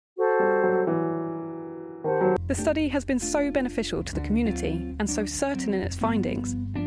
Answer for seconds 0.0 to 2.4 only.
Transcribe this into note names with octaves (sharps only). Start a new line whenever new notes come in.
F#4 A4 C5
G3
F#3
E3
D#3 G4 C5 F#5 A5
F#3